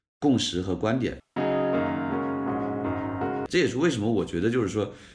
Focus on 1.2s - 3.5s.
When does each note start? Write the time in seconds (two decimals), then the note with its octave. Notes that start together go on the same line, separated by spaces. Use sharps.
1.36 C#3 F#3 D#4 G#4
1.73 F#2 D#3 A#3
2.10 C#3 G#3 C#4 F#4 A#4
2.46 A#1 G#2 G#3 C#4 F#4
2.84 G#1 F#2 D#3
3.21 C#3 G#3 F#4 A#4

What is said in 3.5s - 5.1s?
这也是为什么我觉得就是说。